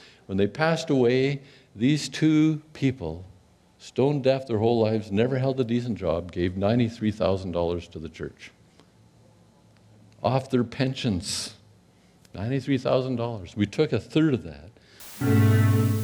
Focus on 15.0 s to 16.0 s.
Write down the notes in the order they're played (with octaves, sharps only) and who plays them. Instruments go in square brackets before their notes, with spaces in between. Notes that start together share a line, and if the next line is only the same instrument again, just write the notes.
[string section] G#2 A3 [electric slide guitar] B2 C#4